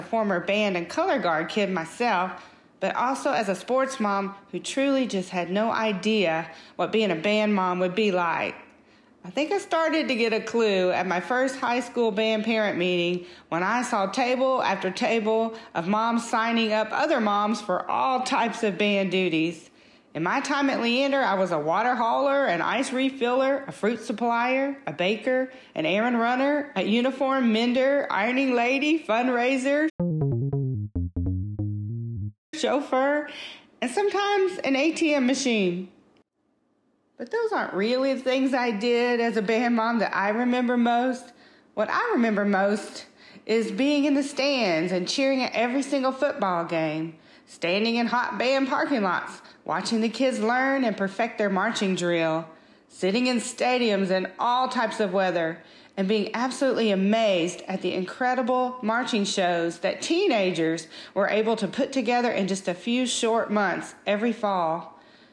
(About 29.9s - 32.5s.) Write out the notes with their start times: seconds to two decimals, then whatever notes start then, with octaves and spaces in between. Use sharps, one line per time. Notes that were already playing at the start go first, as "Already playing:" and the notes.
30.00 F3
30.11 D#3
30.21 C#3
30.32 A#2
30.42 C#3
30.53 C#3
30.63 C3
30.75 G#2
30.96 F2
31.17 F2
31.26 F#2
31.43 G#2
31.59 G#2
31.90 A#2
32.17 F#2
32.22 G#2